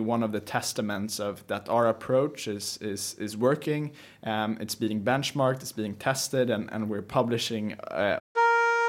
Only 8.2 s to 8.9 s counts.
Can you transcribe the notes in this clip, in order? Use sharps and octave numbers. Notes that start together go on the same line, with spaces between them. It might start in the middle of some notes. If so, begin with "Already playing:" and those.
A#4